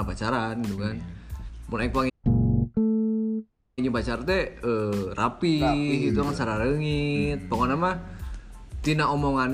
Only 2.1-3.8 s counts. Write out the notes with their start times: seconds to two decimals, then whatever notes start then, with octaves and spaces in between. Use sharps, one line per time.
2.26 F#1 A#2 G#3
2.77 A3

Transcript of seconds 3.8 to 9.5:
pacar teh eh, rapi, gitu kan sararengit pokoknya mah tina omongan